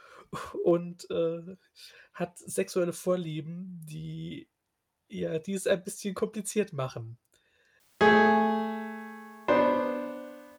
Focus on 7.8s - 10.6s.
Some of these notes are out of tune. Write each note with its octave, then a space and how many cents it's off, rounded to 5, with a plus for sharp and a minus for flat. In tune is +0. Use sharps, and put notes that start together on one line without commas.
A3 +0 G#4 +0
B3 +0 D4 +0 C5 +0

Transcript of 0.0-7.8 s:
und äh, hat sexuelle Vorlieben, die ja, die es ein bisschen kompliziert machen.